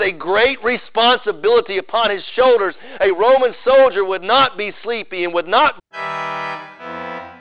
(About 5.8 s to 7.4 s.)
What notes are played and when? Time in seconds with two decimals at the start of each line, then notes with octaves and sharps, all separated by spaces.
5.93 D#3 G3 B4 E5 G#5 G6
6.78 F2 B3 E4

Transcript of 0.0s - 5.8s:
a great responsibility upon his shoulders. A Roman soldier would not be sleepy and would not